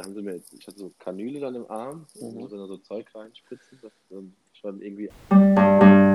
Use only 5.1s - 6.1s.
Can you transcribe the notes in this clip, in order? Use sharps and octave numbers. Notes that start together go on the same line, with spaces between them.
G3
G2
G2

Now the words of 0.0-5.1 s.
haben sie mir, ich hatte so Kanüle dann im Arm, Mhm. wo sie dann so Zeug reinspritzen, dass dann schon irgendwie